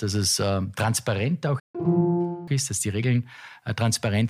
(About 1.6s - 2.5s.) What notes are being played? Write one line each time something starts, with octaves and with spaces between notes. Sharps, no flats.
F4
E3
F3